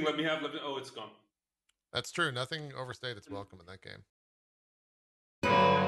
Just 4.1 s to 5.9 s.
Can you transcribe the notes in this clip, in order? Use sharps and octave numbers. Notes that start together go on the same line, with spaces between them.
G2 D3 F#3 B4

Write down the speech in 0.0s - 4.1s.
Let me have. Let me. Oh, it's gone. That's true. Nothing overstayed its welcome in that game.